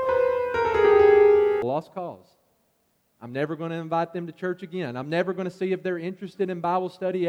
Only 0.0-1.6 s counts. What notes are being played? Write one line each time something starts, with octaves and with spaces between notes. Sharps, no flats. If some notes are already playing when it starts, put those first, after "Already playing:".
Already playing: C5
B4
A#4
A4
G#4
G4
G#4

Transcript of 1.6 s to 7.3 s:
lost cause. I'm never going to invite them to church again. I'm never going to see if they're interested in Bible study